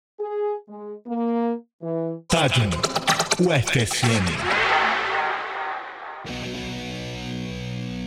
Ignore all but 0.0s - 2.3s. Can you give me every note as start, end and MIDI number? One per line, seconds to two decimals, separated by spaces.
0.20 0.56 68
0.69 0.93 56
1.07 1.53 58
1.82 2.14 52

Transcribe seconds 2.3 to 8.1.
Estádio UFSM.